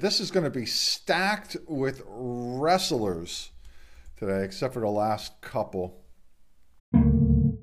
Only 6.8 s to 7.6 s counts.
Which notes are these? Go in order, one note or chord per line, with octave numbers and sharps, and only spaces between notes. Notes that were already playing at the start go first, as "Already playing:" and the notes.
D1 C#2 A3 A#3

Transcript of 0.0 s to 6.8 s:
This is going to be stacked with wrestlers today, except for the last couple.